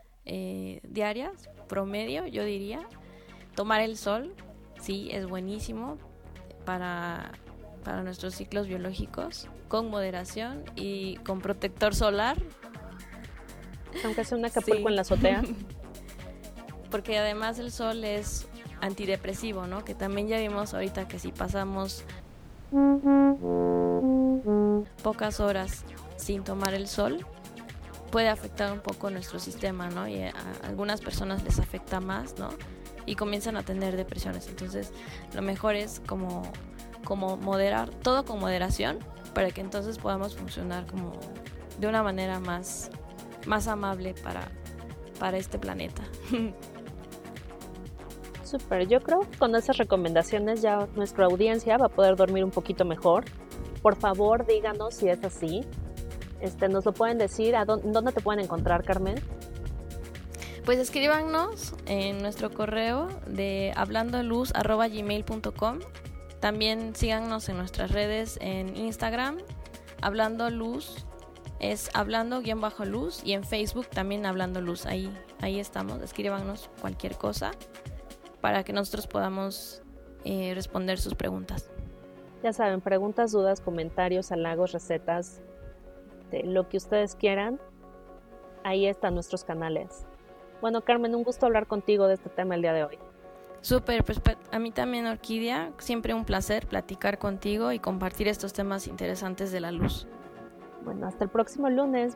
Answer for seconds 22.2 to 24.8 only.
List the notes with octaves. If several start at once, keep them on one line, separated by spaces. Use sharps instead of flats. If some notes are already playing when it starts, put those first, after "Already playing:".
C#4
C#4
F2
C4
G#3